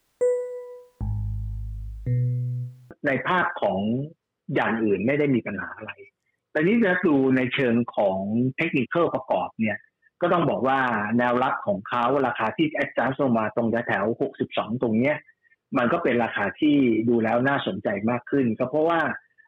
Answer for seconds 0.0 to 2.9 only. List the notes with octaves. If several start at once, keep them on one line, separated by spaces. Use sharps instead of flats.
B4
G#1
B2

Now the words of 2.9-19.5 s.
ในภาพของอย่างอื่นไม่ได้มีปัญหาอะไรแต่นี้จะดูในเชิงของเทคนิคประกอบเนี่ยก็ต้องบอกว่า แนวรับของเขาราคาที่ adjust ลงมาตรงแถว 62 ตรงเนี้ย มันก็เป็นราคาที่ดูแล้วน่าสนใจมากขึ้น ก็เพราะว่า